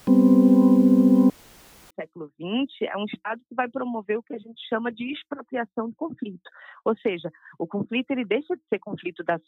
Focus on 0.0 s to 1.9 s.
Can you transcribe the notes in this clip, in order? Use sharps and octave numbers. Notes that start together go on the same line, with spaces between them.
G3 B3 C4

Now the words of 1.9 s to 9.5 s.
século XX, é um Estado que vai promover o que a gente chama de expropriação do conflito. Ou seja, o conflito ele deixa de ser conflito das